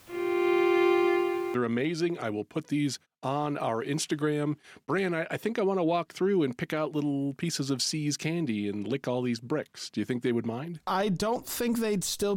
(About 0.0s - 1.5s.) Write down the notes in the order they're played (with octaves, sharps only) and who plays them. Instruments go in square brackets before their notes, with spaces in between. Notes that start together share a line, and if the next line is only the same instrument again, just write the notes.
[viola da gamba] F4 G4